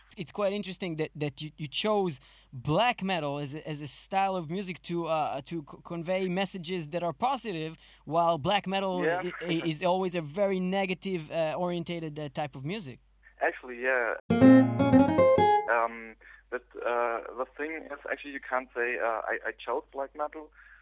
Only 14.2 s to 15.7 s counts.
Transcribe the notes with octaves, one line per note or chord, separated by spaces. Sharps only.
A#3
A#2 G#3 C4
C#4
C4
C#4
D#4
C5
G#4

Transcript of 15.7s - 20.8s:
Um, but uh, the thing is, actually, you can't say uh, I, I chose black metal.